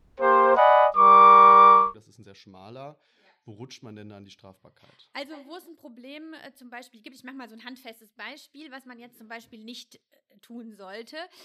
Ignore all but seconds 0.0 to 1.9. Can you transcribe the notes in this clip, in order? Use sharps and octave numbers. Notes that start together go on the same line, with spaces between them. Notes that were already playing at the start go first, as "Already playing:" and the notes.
A#3 G4 C5
D5 D#5 F#5 G#5 B5
G3 A#4 C#6 D6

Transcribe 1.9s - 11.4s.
das ist ein sehr schmaler. Wo rutscht man denn da in die Strafbarkeit? Also, wo es ein Problem äh, zum Beispiel gibt, ich mache mal so ein handfestes Beispiel, was man jetzt zum Beispiel nicht äh, tun sollte,